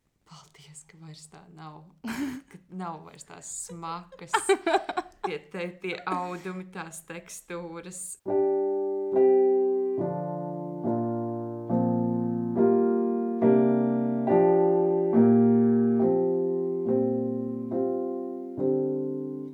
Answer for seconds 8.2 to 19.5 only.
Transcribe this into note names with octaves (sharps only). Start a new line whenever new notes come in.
G3 D4 G4
G3 C4 G4
D3 F3 D4 F4
A#2 A#3 D4 F4
A#2 F3 C4
G3 A#3 F4
C3 G3 A#3 D4
F3 D4 G4
A#2 A#3 G4
F3 C4 G4
A#2 G3 C4
G3 C4 F4
D3 G3 C4